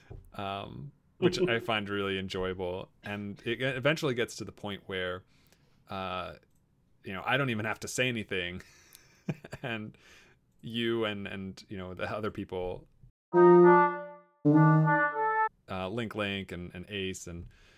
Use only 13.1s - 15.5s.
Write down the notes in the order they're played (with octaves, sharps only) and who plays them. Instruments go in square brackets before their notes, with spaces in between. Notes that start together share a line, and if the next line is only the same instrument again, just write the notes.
[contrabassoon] F3 [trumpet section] D#4
[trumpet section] D4
[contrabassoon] D3
[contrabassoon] D#3 [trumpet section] D4
[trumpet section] D4
A4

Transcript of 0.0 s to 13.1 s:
um, which I find really enjoyable. And it eventually gets to the point where, uh, you know, I don't even have to say anything, and you and and you know the other people,